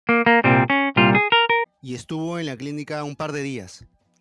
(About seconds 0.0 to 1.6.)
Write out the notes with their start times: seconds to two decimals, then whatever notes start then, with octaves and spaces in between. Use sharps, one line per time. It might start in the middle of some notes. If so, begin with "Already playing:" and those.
0.09 A#3
0.26 A#3
0.44 C2 A#2 G3 C4
0.70 C#4
0.96 C2 A#2 G3 F4
1.15 G#4
1.32 A#4
1.50 A#4